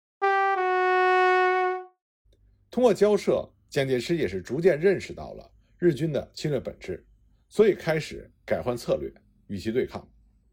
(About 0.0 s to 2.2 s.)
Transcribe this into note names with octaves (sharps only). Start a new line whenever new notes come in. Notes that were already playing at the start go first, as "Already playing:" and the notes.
G4
F#4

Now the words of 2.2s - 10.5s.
通过交涉，蒋介石也是逐渐认识到了日军的侵略本质，所以开始改换策略，与其对抗。